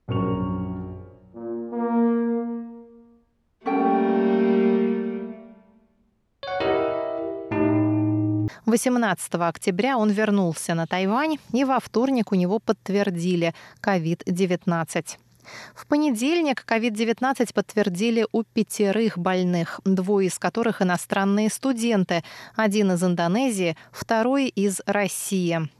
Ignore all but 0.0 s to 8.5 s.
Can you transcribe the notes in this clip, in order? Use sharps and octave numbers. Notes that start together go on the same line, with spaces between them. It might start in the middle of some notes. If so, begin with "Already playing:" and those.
A#1 F#2 A#4 C#6 F7
A#2
A#3
G3 A3 A#3 C#4 A4 G5
C#5 F#5
E4 G4 A#4 D#5 E5
A2 D#4 G4